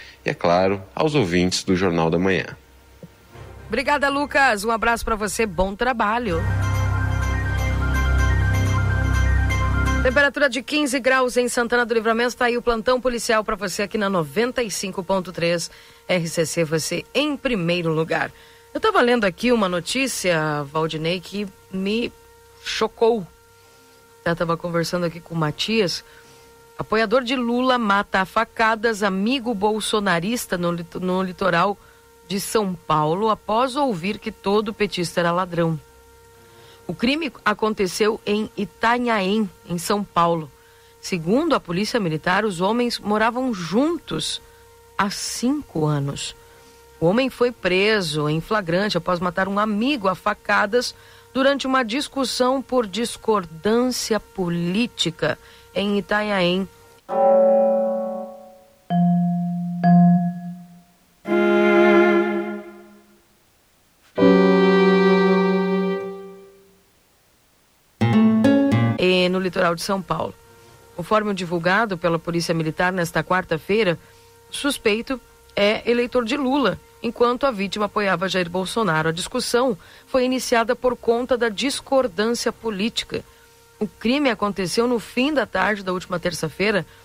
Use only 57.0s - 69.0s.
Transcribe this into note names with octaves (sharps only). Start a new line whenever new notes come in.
F#3 G3 A3
F3
F3
G#3 F4
F#3 C#4 G4 B4
A#2
A3
C#4
A#2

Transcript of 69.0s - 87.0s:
no litoral de São Paulo. Conforme o divulgado pela Polícia Militar nesta quarta-feira, suspeito é eleitor de Lula, enquanto a vítima apoiava Jair Bolsonaro. A discussão foi iniciada por conta da discordância política. O crime aconteceu no fim da tarde da última terça-feira,